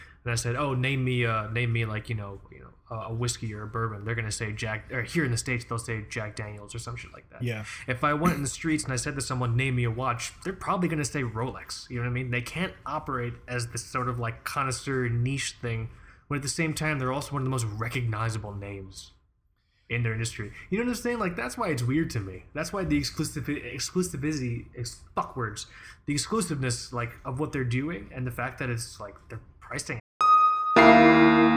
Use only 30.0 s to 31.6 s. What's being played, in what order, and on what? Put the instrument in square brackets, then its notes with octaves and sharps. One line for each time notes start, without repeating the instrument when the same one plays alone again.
[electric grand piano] D#6
[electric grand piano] D#2 F5 C7 [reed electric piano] A#3 E4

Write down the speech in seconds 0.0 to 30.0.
and I said, "Oh, name me uh name me like you know you know a whiskey or a bourbon," they're gonna say Jack. Or here in the states, they'll say Jack Daniels or some shit like that. Yeah. If I went in the streets and I said to someone, "Name me a watch," they're probably gonna say Rolex. You know what I mean? They can't operate as this sort of like connoisseur niche thing, but at the same time they're also one of the most recognizable names in their industry. You know what I'm saying? Like that's why it's weird to me. That's why the exclusive exclusivity, ex, fuck words, the exclusiveness like of what they're doing, and the fact that it's like they're pricing